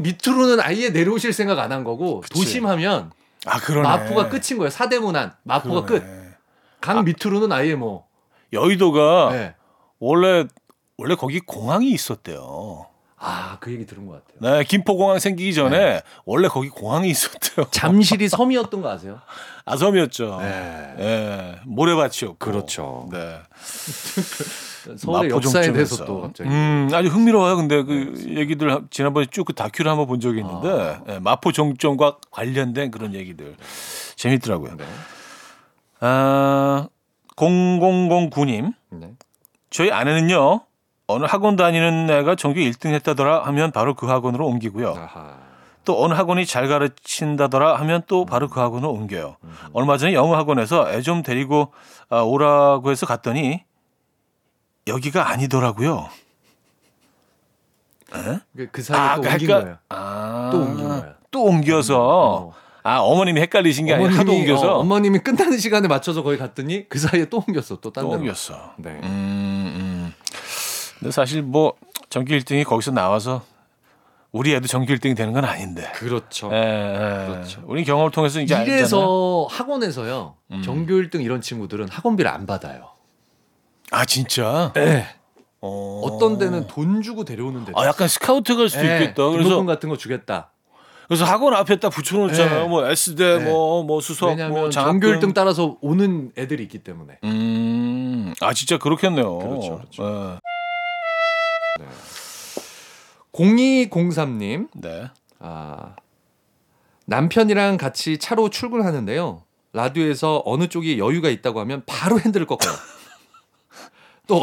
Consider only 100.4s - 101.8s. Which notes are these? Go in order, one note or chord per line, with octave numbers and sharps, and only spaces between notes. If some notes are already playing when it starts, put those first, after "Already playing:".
F5
E5
E5